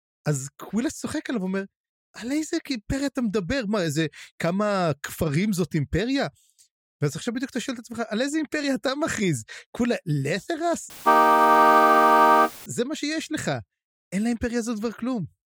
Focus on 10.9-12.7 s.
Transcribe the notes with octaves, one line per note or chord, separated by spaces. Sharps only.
A#3 D#4 G4